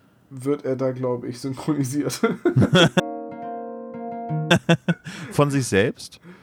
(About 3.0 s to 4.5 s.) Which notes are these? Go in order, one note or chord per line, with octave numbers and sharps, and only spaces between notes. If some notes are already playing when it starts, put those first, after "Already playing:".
Already playing: A#3 C#4 D#4
A#3
C4
A#3
A#3
D#3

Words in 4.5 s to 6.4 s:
von sich selbst?